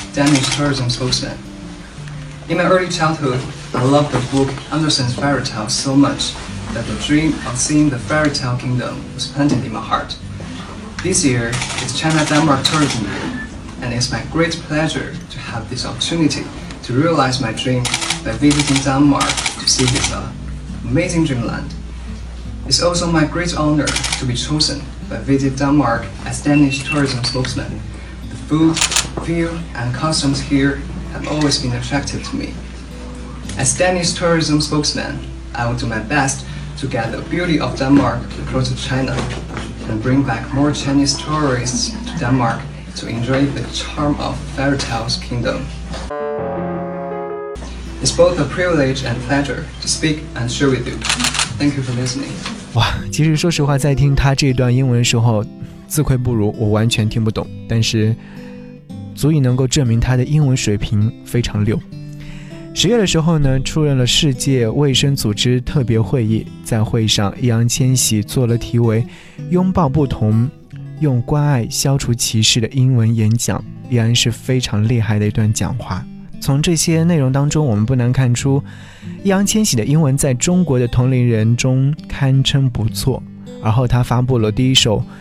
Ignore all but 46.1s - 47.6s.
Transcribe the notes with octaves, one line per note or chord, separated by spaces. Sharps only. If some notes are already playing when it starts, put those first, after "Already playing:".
Already playing: D3
A3
F2 C#3
F3
F3
F4
G#4
G#4